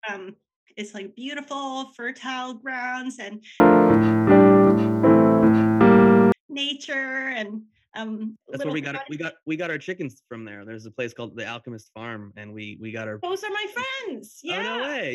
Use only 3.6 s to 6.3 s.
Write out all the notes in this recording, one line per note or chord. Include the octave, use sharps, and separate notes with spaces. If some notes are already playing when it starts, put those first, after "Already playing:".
Already playing: F3 A3 D4 F4 A#4
A2
G3 D4 G4 D5
A2
E3 A3 C4 E4
A2
G3 A#3